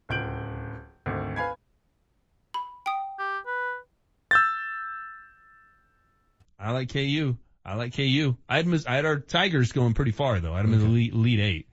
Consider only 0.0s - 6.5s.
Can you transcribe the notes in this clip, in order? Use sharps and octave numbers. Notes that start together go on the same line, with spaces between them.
D1 C#2 G6 D7 F#7
G#1 D2
B4 F5 G#5 B5 G#6
B5
G5 D#6
G4
B4
E6 G6 A6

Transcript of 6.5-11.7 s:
I like KU. I like KU. I had, mis- I had our Tigers going pretty far though. I had them in the elite, elite eight.